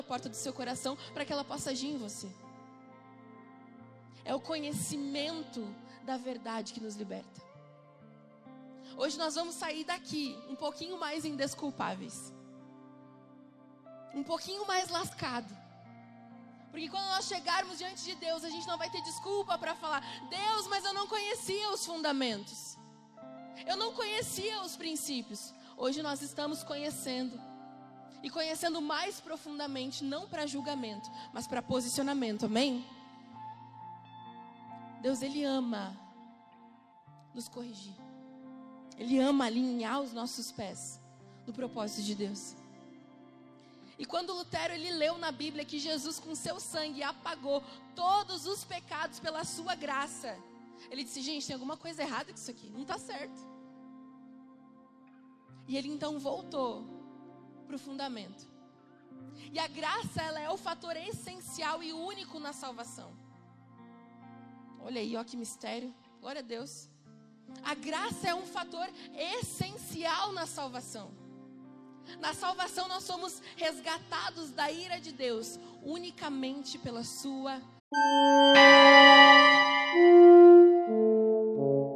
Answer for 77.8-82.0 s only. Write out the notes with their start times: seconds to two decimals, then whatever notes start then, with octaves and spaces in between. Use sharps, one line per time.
77.93 C#4 A5 G6
78.55 D5 G#5 B5 C6
79.95 F4
80.89 A3
81.57 C#3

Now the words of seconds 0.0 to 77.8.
porta do seu coração para que ela possa agir em você. É o conhecimento da verdade que nos liberta. Hoje nós vamos sair daqui um pouquinho mais indesculpáveis. Um pouquinho mais lascado. Porque quando nós chegarmos diante de Deus, a gente não vai ter desculpa para falar: Deus, mas eu não conhecia os fundamentos. Eu não conhecia os princípios. Hoje nós estamos conhecendo. E conhecendo mais profundamente, não para julgamento, mas para posicionamento, amém? Deus, Ele ama nos corrigir. Ele ama alinhar os nossos pés no propósito de Deus. E quando Lutero ele leu na Bíblia que Jesus com seu sangue apagou todos os pecados pela sua graça, ele disse: "Gente, tem alguma coisa errada com isso aqui, não está certo". E ele então voltou para o fundamento. E a graça, ela é o fator essencial e único na salvação. Olha aí, ó que mistério. Glória a Deus. A graça é um fator essencial na salvação. Na salvação nós somos resgatados da ira de Deus unicamente pela sua